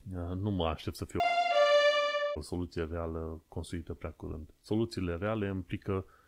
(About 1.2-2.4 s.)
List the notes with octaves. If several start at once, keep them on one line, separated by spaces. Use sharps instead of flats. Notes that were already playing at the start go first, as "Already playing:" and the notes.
Already playing: F5
D5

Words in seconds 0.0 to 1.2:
nu mă aștept să fie